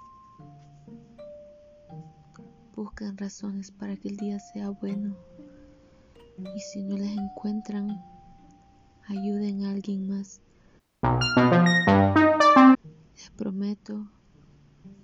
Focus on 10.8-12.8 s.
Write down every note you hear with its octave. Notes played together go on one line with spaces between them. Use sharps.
B1
F6
B2
F3
A#6
G2
D#4
D5
C4